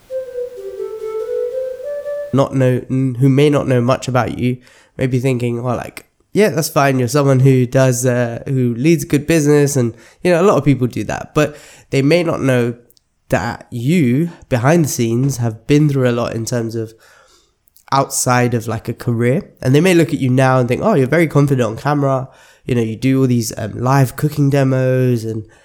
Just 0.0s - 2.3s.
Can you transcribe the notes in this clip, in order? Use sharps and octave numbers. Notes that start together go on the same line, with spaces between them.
C5
B4
G4
A4
A4
B4
C5
D5
D5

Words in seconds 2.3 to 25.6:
not know who may not know much about you may be thinking oh like yeah that's fine. You're someone who does uh, who leads a good business and you know a lot of people do that but they may not know that you behind the scenes have been through a lot in terms of outside of like a career. And they may look at you now and think oh you're very confident on camera. You know you do all these um, live cooking demos and